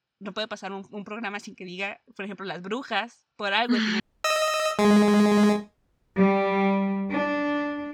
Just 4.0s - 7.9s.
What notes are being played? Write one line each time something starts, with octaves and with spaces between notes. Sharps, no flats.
D#5 E6
G#3
G3
D4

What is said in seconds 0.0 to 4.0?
no puede pasar un, programa sin que diga, por ejemplo, las brujas, por algo tiene